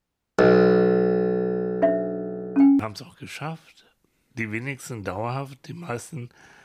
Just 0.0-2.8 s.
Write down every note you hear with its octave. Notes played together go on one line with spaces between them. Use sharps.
B1 D#5
D4 C5 E5
C#4 G5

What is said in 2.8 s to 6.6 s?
haben es auch geschafft. Die wenigsten dauerhaft, die meisten